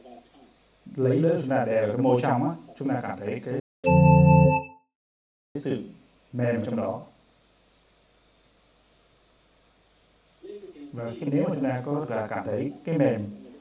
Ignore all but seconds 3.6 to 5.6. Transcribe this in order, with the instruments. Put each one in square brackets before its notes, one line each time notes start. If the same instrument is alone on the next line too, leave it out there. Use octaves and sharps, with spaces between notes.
[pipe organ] F2 D3 F3 A5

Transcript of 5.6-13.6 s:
sự mềm trong đó. Và khi nếu mà chúng ta có là cảm thấy cái mềm